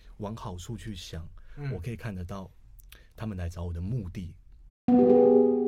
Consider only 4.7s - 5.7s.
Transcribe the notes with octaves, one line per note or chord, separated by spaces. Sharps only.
B3
G4
G#4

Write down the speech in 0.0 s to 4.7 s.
往好处去想，我可以看得到他们来找我的目的。